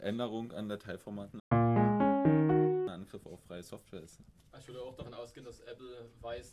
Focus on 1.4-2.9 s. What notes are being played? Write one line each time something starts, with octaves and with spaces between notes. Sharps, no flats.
A#2
G#3
C#4
D#3
F#4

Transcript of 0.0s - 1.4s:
Änderung an Dateiformaten